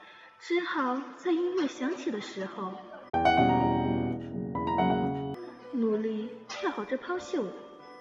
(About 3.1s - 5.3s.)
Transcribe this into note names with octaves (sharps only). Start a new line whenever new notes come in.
E2 G5
F#5
B2 G3 C#4 F#5
A#5
E2 A#5
B2 G3 C#4
E2
C#3 F#3 A#3
E2 B5
A#5
C#3 F#3 A#3 F#5
F#5
C#3